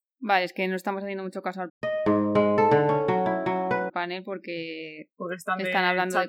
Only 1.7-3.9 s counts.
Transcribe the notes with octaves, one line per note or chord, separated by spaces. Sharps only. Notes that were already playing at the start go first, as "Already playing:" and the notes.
D#5
G#2
G#3
A4
D3
C#4
F#3
E4
F#3
B4